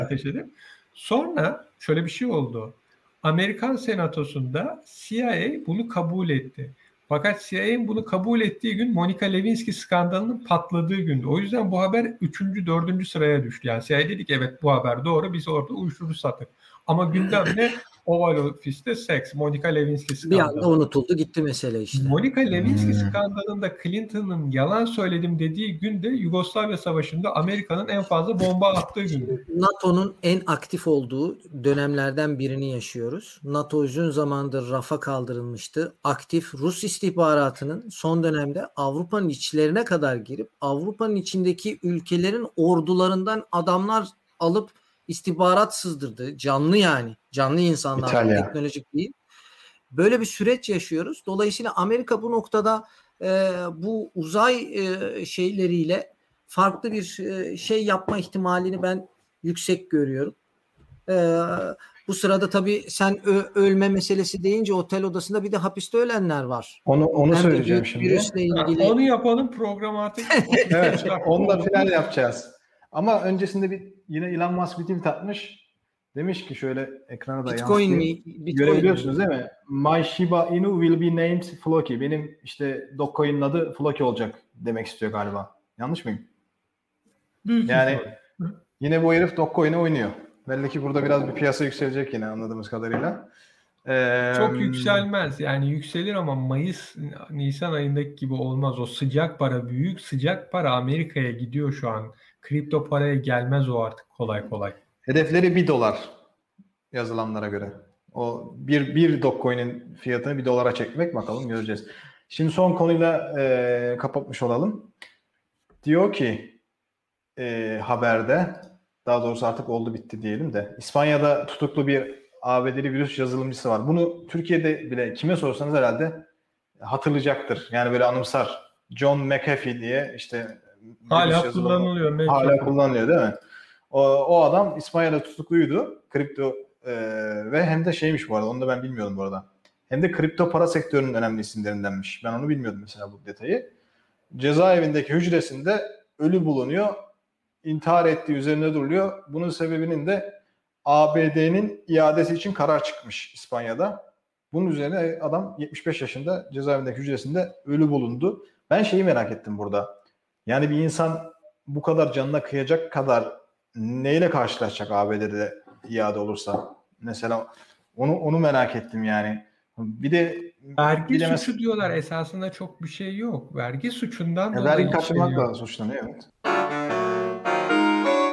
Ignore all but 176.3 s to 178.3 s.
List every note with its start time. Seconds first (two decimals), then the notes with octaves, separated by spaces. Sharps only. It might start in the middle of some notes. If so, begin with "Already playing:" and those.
176.45 D3 F#3 G3 A3 D4 F4
176.70 D3
176.89 A#2 F#3 A3
177.45 D#3 F3 F#3 A#3 D#4 F4
177.70 G#3 D#4 F4 A#4
178.05 D4 E4 F#4 C#5